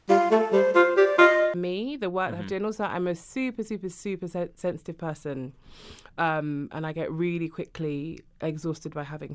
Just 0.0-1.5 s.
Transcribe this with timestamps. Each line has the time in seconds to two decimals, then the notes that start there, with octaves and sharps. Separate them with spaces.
0.09 G3 F4
0.31 A3 A4
0.53 G3 C5
0.75 F4 C5
0.97 G4 D5
1.18 F4 D#5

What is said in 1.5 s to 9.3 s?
me, the work Mm-hmm. I've done, also, I'm a super, super, super sen- sensitive person, um, and I get really quickly exhausted by having